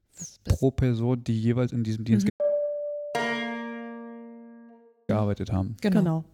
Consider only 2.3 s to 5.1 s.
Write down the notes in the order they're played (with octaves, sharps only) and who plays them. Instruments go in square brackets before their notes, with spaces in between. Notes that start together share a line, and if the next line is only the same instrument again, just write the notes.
[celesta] D5
[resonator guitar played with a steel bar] A#3